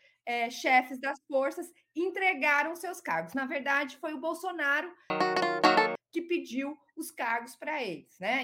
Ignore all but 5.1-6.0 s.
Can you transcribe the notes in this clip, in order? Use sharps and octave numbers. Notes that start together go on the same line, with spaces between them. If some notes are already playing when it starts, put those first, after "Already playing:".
Already playing: D#3 F#3
F#4
F#4
F4
D#3 F#3 A#3 F#4
A4